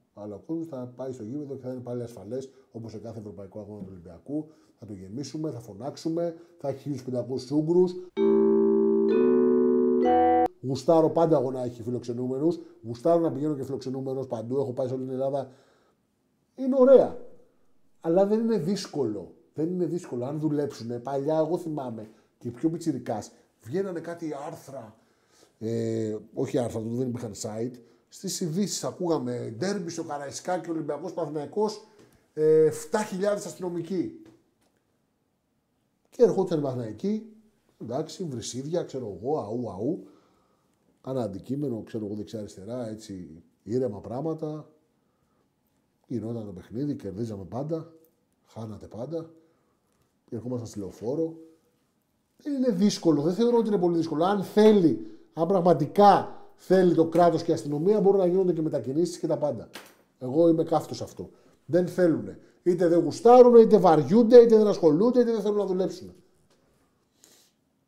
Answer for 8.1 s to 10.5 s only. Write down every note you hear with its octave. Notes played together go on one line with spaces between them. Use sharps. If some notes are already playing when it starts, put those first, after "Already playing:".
A3 E4 G4
B3 F#4 A4
E4 B4 F#5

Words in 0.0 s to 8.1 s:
Αλλά ο κόσμος θα πάει στο γήπεδο και θα είναι πάλι ασφαλές όπως σε κάθε ευρωπαϊκό αγώνα του Ολυμπιακού. Θα το γεμίσουμε, θα φωνάξουμε, θα έχει 1500 Ούγγρους.